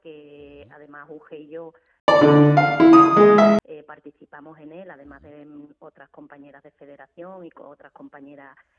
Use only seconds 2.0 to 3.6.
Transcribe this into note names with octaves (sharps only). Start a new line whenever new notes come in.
D5
D3
F5
E4
D#6
G#3
E5